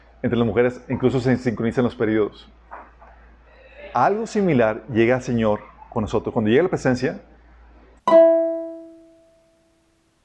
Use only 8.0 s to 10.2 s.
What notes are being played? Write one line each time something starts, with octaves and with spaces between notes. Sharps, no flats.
E4 B5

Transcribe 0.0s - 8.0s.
entre las mujeres incluso se sincronizan los periodos. Algo similar llega al Señor con nosotros. Cuando llega la presencia,